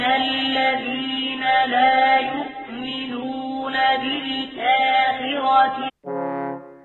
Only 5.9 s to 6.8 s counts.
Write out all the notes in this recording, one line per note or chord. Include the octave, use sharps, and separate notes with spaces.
C#3 F3